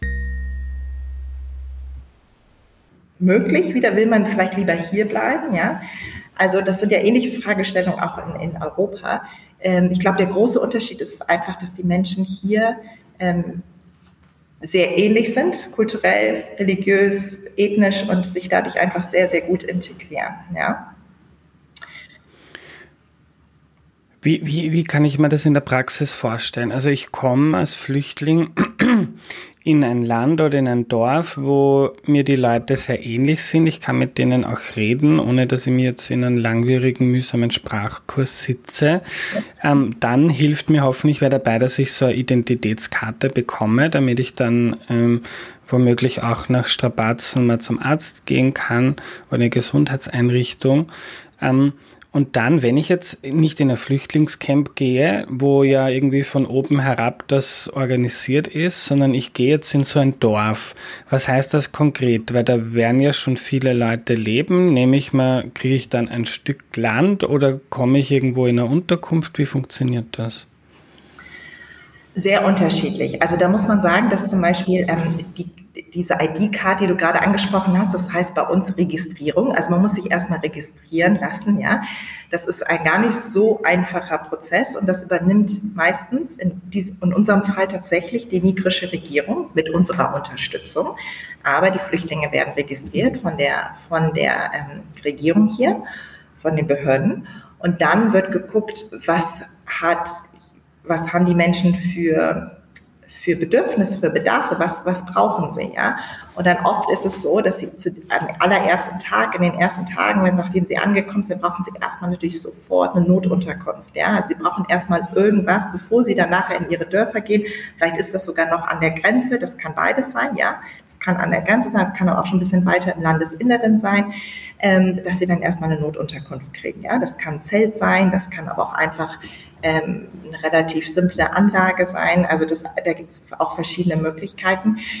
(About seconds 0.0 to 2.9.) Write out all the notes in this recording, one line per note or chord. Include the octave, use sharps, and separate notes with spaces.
C2 A#6